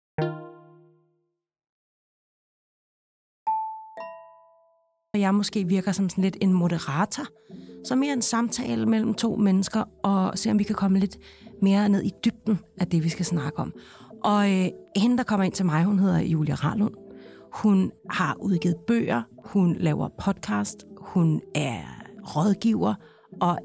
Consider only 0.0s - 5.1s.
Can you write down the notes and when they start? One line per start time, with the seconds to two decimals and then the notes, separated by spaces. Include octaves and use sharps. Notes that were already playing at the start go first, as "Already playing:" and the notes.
0.18 D#3 F4
3.47 A5
3.97 E5 B5